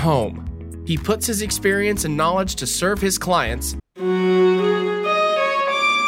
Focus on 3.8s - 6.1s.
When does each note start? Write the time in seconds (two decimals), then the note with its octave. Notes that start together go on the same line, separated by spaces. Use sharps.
4.01 F#3 F#4
4.63 G#4
5.05 D#5
5.40 C#5
5.71 D6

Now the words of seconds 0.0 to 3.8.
home. He puts his experience and knowledge to serve his clients